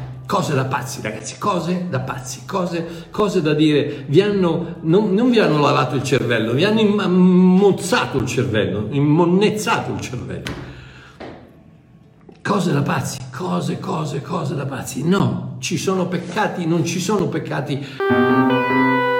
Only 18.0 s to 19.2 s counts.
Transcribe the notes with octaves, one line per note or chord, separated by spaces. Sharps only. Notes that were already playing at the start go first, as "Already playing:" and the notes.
Already playing: G4
B2
C3
B4
C3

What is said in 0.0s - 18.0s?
Cose da pazzi, ragazzi, cose da pazzi, cose, cose da dire. Vi hanno, non, non, vi hanno lavato il cervello, vi hanno immozzato il cervello, immonnezzato il cervello. Cose da pazzi, cose, cose, cose da pazzi. No, ci sono peccati, non ci sono peccati.